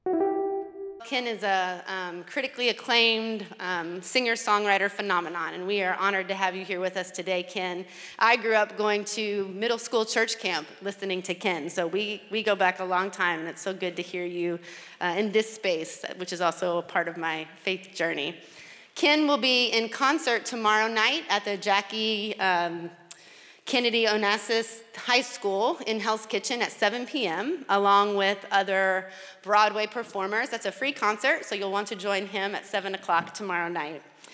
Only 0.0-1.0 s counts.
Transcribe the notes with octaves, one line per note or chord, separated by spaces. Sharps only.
F#4
E4
G4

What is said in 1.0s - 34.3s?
Ken is a um, critically acclaimed um, singer songwriter phenomenon, and we are honored to have you here with us today, Ken. I grew up going to middle school church camp listening to Ken, so we, we go back a long time, and it's so good to hear you uh, in this space, which is also a part of my faith journey. Ken will be in concert tomorrow night at the Jackie um, Kennedy Onassis High School in Hell's Kitchen at 7 p.m., along with other Broadway performers. That's a free concert, so you'll want to join him at 7 o'clock tomorrow night.